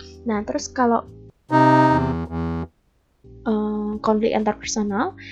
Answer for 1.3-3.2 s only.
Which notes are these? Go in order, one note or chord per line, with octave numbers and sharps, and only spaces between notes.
C3 D#4
E2
E2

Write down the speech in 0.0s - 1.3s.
Nah, terus kalau